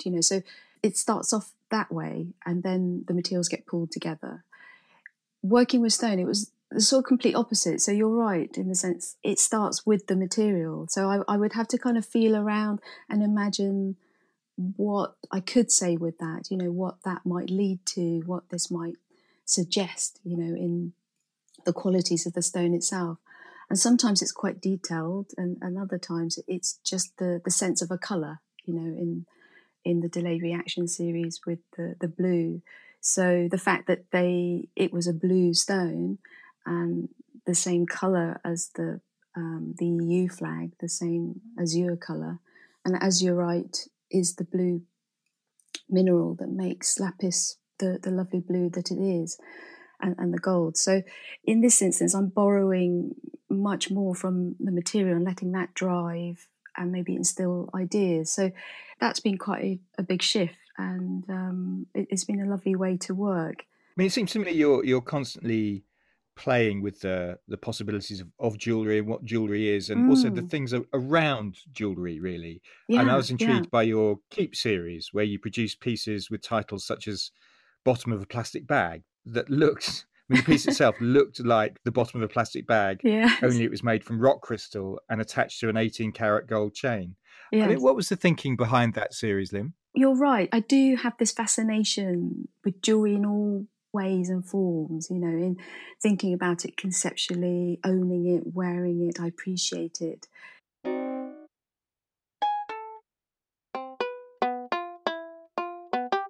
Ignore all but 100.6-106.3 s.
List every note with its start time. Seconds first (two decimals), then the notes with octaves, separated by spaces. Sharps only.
100.85 C4 D#4 F#4 D5
102.42 G#5
102.69 A4
103.75 C4
104.00 B4
104.42 B3
104.72 F4
105.07 E4
105.58 F4
105.93 B3
106.12 G4